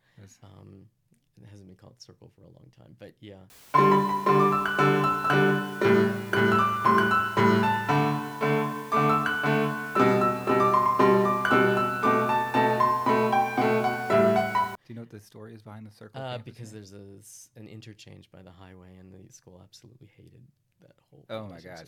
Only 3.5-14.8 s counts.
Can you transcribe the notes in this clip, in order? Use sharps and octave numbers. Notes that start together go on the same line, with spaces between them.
D3 G3 C6
B5
B5
D3 G3 C6
D6
E6
F#6
D3 G3 E6
E6
E6
D3 G3 F#6
A2 G3
A2 G3 F#6
E6
D6
A2 G3 C6
F#6
E6
A2 G3 B5
A5
D3 A3 B5
D3 A3
D3 A3 D6
E6
F#6
D3 A3
B2 G3 E6
E6
B2 G3 E6
D6
C6
C6
B2 G3 C6
D6
F#6
B2 G3 E6
E6
B2 A3 D6
A5
B2 A3 A5
C6
B2 A3 B5
G5
B2 A3 F#5
F#5
A2 G3 E5
F#5
B5